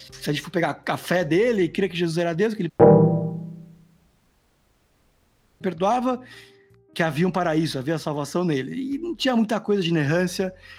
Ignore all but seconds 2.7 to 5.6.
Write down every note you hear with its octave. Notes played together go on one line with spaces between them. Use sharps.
A#2 D#3 E3 G3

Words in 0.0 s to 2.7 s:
Se a gente for pegar a fé dele, cria que Jesus era Deus, que ele